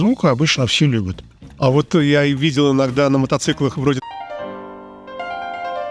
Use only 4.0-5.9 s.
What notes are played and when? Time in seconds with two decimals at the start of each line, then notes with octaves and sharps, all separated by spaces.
4.02 A#5
4.11 G5
4.20 F5
4.30 D5
4.39 G1 G2 G3 C5
5.07 C5
5.19 F5
5.30 G5
5.42 G5
5.54 F5
5.64 C5
5.76 D5